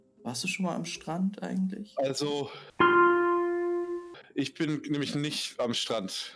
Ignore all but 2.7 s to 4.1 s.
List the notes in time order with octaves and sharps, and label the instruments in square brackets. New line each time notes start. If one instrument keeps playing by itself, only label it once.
[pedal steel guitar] F4 C6 F6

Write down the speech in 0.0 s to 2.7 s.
Warst du schon mal am Strand eigentlich? Also,